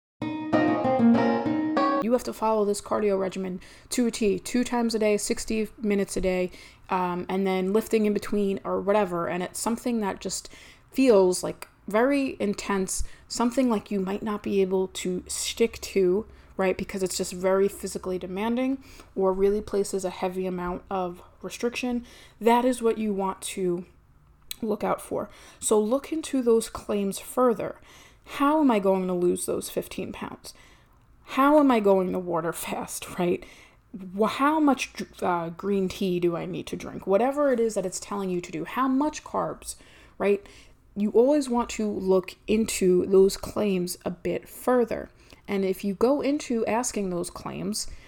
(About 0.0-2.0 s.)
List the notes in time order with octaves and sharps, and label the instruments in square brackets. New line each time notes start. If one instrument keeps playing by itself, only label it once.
[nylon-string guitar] D#4
[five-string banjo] F3 C4 F4 A#4 D#5 [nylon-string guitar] D#4
[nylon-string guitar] C#4
C4
A#3
[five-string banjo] G3 C4 F4 A#4 [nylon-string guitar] C#4
[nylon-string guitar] D#4
[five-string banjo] C#4 G4 C#5